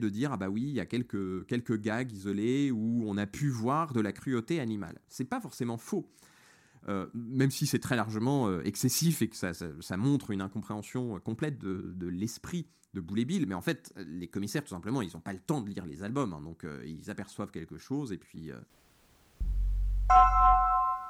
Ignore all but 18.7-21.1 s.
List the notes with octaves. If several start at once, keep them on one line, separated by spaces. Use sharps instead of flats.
F#1
F#5 C6 E6